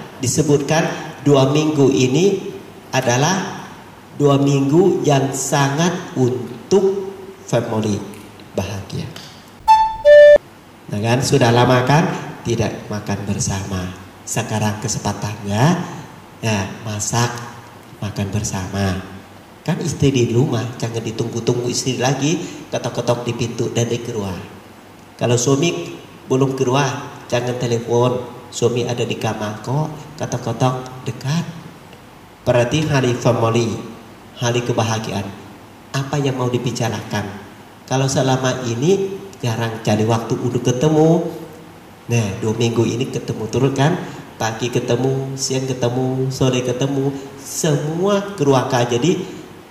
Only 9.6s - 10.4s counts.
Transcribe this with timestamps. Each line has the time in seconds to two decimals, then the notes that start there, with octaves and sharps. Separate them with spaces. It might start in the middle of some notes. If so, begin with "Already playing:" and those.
9.68 A5
10.05 D5